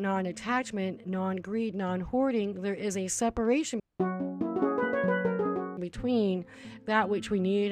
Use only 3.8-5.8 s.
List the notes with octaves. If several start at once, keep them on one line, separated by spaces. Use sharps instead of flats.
F#3 F#4
C#4
A#3 E4
F#4
C#4 G#4
A#3 B4
C#5
F#3 B4
F#3 A#4
G#4
C#4
F#4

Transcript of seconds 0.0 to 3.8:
non attachment, non greed, non hoarding, there is a separation